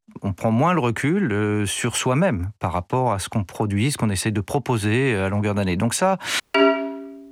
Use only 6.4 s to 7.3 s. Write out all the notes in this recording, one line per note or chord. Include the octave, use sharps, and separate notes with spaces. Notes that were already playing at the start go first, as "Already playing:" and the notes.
C#4 G4 E5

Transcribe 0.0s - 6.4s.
on prend moins le recul euh, sur soi-même par rapport à ce qu'on produit, ce qu'on essaie de proposer euh, à longueur d'année. Donc ça,